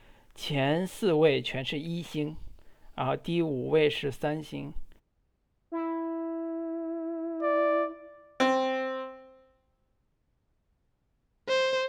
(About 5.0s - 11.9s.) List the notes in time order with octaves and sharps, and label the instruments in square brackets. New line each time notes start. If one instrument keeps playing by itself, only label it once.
[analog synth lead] E4
[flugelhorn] D5
[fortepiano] C4
[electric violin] C5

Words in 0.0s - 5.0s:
前四位全是一星，然后第五位是三星。